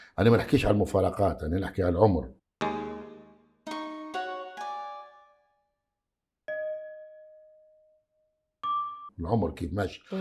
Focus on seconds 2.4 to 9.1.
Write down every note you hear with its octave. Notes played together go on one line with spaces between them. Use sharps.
D#2 G#3
D#4 C#6
F#4 C#5 F#5
D5 G#5
D#5
D6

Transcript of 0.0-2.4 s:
أنا ما نحكيش على المفارقات أنا نحكي على العمر.